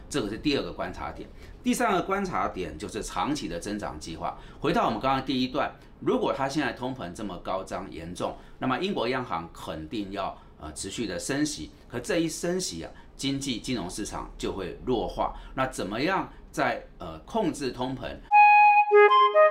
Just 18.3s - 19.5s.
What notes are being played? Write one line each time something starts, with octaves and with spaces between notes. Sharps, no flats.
G#5
G#4
C6
D#5